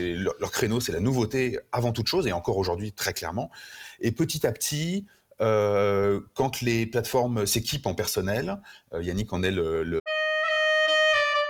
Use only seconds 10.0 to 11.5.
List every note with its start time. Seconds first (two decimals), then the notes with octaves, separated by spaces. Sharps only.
10.07 D#5
10.43 E5
10.48 D#5
10.87 D#5
11.14 D5
11.34 D5